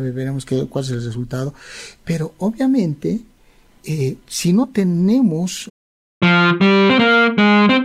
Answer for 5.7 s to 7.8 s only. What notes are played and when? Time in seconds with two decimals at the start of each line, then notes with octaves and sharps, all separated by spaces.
6.22 F3
6.61 G3
6.89 C4
6.99 A#3
7.38 G#3
7.69 C4